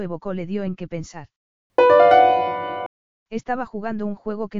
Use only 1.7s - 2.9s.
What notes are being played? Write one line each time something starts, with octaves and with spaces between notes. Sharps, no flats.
B4
D5
F5
F#5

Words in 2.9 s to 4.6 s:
Estaba jugando un juego que